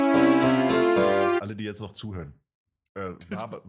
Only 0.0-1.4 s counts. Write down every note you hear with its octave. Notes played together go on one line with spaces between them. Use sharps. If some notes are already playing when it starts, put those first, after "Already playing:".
Already playing: C#4 E4
C2
C3 F4
A3
G2 G4